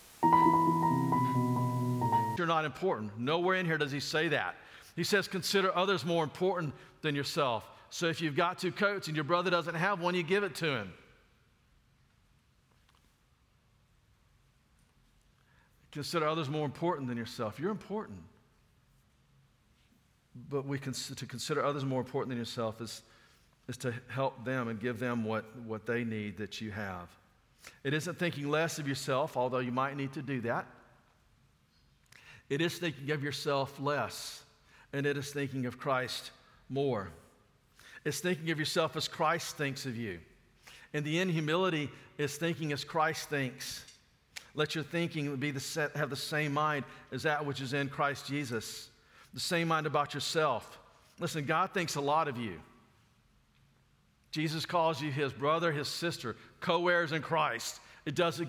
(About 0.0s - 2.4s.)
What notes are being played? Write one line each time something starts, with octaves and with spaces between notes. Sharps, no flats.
E3 A#5
B5
E3 A#5
B5
E3
A#5
C3
B2 B5
B2
B2 B5
B2
A2 A#5
A#5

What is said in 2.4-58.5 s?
you're not important. Nowhere in here does he say that. He says, consider others more important than yourself. So if you've got two coats and your brother doesn't have one, you give it to him. Consider others more important than yourself. You're important. But we to consider others more important than yourself is, is to help them and give them what, what they need that you have. It isn't thinking less of yourself, although you might need to do that. It is thinking of yourself less, and it is thinking of Christ more. It's thinking of yourself as Christ thinks of you. And the inhumility is thinking as Christ thinks. Let your thinking be the have the same mind as that which is in Christ Jesus, the same mind about yourself. Listen, God thinks a lot of you. Jesus calls you his brother, his sister, co heirs in Christ. It doesn't